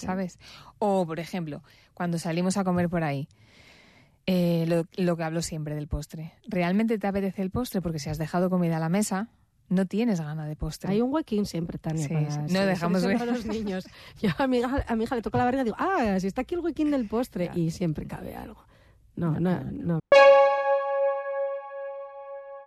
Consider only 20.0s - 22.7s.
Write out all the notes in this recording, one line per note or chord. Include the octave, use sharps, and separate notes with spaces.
C#5 G#5